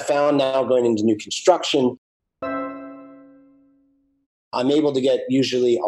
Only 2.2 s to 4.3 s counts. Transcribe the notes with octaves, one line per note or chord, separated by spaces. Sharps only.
C#4 C5 E5 E6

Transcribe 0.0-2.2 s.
found now going into new construction,